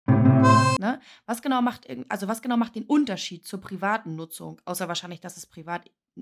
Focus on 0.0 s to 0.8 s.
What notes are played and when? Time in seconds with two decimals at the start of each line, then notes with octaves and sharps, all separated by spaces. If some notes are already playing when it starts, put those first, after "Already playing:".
0.08 A2 C3
0.25 A2 C3
0.42 C5